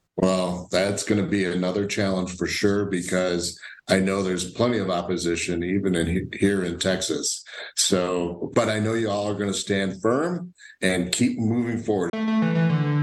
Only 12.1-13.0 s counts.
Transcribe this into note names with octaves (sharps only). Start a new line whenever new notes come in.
A3
A3
E3
E3
D3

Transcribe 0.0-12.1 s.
Well, that's going to be another challenge for sure because I know there's plenty of opposition even in here in Texas. So, but I know you all are going to stand firm and keep moving forward.